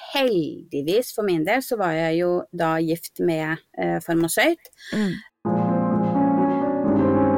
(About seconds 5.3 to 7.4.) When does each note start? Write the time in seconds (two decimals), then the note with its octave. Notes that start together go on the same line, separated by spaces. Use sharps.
5.45 A#2 F3 G#3
5.68 C4
5.91 A#2 F3 G#3
6.15 C#4
6.37 B2 F#3 C#4
6.61 D4
6.84 G2 D#3 G#3 C#4
6.99 C4
7.15 C#4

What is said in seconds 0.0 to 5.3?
Heldigvis for min del så var jeg jo da gift med eh, farmasøyt, Mm.